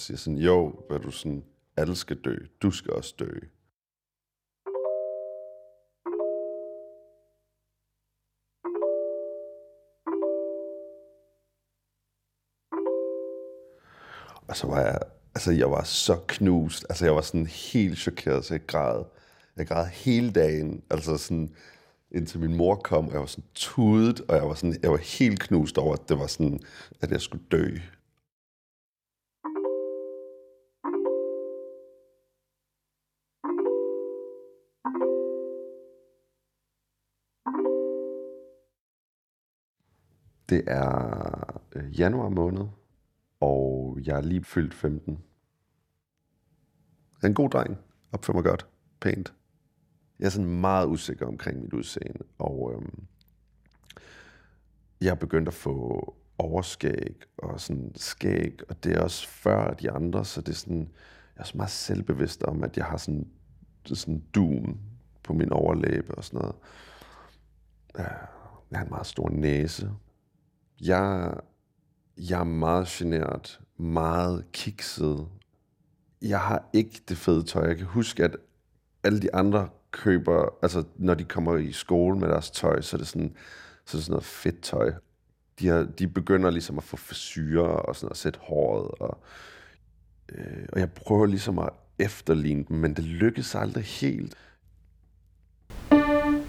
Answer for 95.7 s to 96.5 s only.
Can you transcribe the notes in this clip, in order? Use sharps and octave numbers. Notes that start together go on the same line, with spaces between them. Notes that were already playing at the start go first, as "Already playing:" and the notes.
D4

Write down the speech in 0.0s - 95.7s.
siger sådan, jo, hvad du sådan, alle skal dø, du skal også dø. Og så var jeg, altså jeg var så knust, altså jeg var sådan helt chokeret, så jeg græd. Jeg græd hele dagen, altså sådan, indtil min mor kom, og jeg var sådan tudet, og jeg var, sådan, jeg var helt knust over, at det var sådan, at jeg skulle dø. Det er øh, januar måned, og jeg er lige fyldt 15. Jeg er en god dreng, opfører mig godt, pænt. Jeg er sådan meget usikker omkring mit udseende, og øhm, jeg er begyndt at få overskæg og sådan skæg, og det er også før de andre, så det er sådan, jeg er så meget selvbevidst om, at jeg har sådan, sådan dun på min overlæbe og sådan noget. Jeg har en meget stor næse. Jeg jeg er meget generet, meget kikset. Jeg har ikke det fede tøj. Jeg kan huske, at alle de andre køber, altså når de kommer i skole med deres tøj, så er det sådan, så er det sådan noget fedt tøj. De, har, de begynder ligesom at få forsyre og sådan at sætte håret. Og, øh, og jeg prøver ligesom at efterligne dem, men det lykkes aldrig helt.